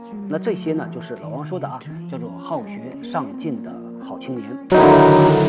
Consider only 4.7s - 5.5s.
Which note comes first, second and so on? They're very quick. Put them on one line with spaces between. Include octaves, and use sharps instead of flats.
F#3 D#4 D#3 E4 D3